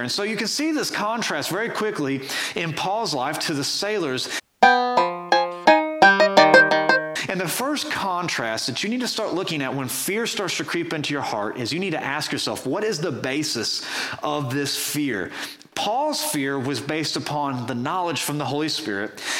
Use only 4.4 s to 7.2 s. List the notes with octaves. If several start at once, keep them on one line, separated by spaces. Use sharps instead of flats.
B3 G5
F3 B5
F3 G#5
D#4 G#5
G3 G5
D#5
D#3 D5
C5
D#3
C5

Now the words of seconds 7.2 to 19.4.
And the first contrast that you need to start looking at when fear starts to creep into your heart is you need to ask yourself, what is the basis of this fear. Paul's fear was based upon the knowledge from the Holy Spirit